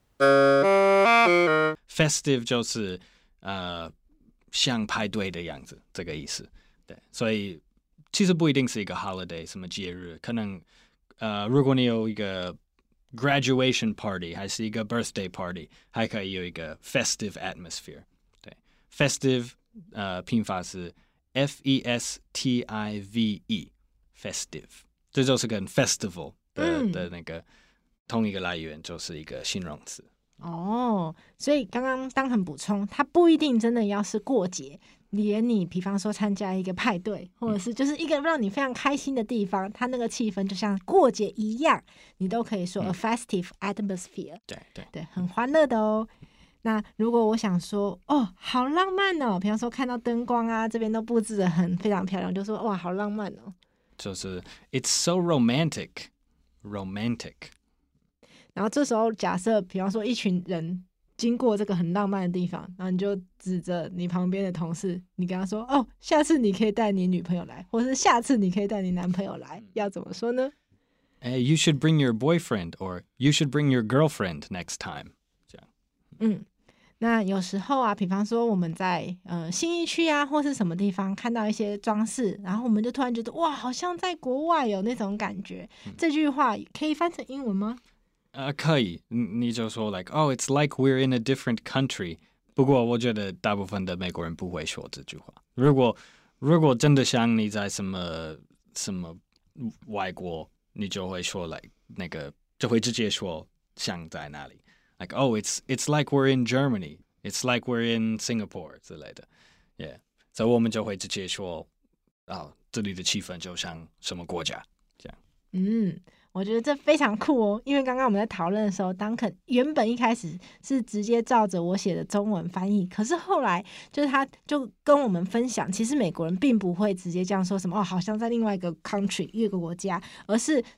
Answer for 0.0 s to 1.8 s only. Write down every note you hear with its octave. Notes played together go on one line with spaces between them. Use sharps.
C#3
G3
A#3
F3
D#3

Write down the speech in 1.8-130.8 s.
festive 就是 呃、uh, 像派对的样子，这个意思。对，所以 其实不一定是一个 holiday，什么节日，可能。呃，如果你有一个 graduation party，还是一个 birthday party，还可以有一个 festive atmosphere。对，festive，呃，拼法是 F E S T I V E，festive，这就是跟 festival 的、嗯、的那个 同一个来源，就是一个形容词。哦，所以刚刚当很补充，它不一定真的要是过节，连你比方说参加一个派对，或者是就是一个让你非常开心的地方，嗯、它那个气氛就像过节一样，你都可以说 a festive atmosphere、嗯。对对对，很欢乐的哦。那如果我想说，哦，好浪漫哦，比方说看到灯光啊，这边都布置的很非常漂亮，就说哇，好浪漫哦。就是 It's so romantic，romantic。然后这时候，假设比方说一群人经过这个很浪漫的地方，然后你就指着你旁边的同事，你跟他说：“哦，下次你可以带你女朋友来，或是下次你可以带你男朋友来。”要怎么说呢？哎，You should bring your boyfriend, or you should bring your girlfriend next time。这样。嗯，那有时候啊，比方说我们在呃新一区啊，或是什么地方看到一些装饰，然后我们就突然觉得哇，好像在国外有那种感觉。嗯。这句话可以翻成英文吗？呃，可以，你就说 like oh it's like we're in a different country。不过我觉得大部分的美国人不会说这句话。如果如果真的像你在什么什么 外国，你就会说 like 那个就会直接说像在哪里，like oh it's it's like we're in Germany，it's like we're in Singapore 之类的，yeah，所以我们就会直接说啊、哦，这里的气氛就像什么国家这样，嗯。我觉得这非常酷哦，因为刚刚我们在讨论的时候，当肯原本一开始是直接照着我写的中文翻译，可是后来就是他就跟我们分享，其实美国人并不会直接这样说什么哦，好像在另外一个 country 一个国家，而是。